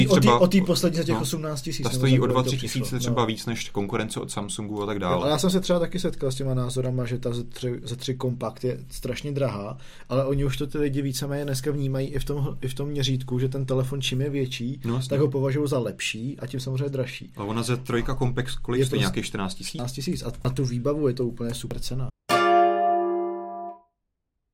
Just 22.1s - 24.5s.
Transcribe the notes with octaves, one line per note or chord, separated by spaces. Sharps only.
G3 F4 G#4 D5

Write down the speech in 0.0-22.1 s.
ta o té poslední za těch no, 18 tisíc. Ta stojí o 20 tisíc třeba no. víc než konkurence od Samsungu a tak dále. ale já jsem se třeba taky setkal s těma názorama, že ta Z3, Z3 Compact je strašně drahá, ale oni už to ty lidi víceméně dneska vnímají i v tom, i v tom měřítku, že ten telefon čím je větší, no, tak ho považují za lepší a tím samozřejmě dražší. A ona Z3 Compact kolik je stojí nějakých 14 tisíc? 14 tisíc a na tu výbavu je to úplně super cena.